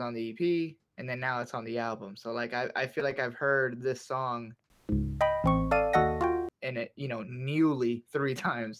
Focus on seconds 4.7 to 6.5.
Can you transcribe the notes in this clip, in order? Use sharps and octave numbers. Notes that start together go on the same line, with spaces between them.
C#2 G#2
D#5 G5 B5
A1 C4 C#6
A4 D5 F5 D#7
D#2 F#4 A4 D#5 F#5 A#6
F4 F#4 G5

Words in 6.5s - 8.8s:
in it, you know, newly three times.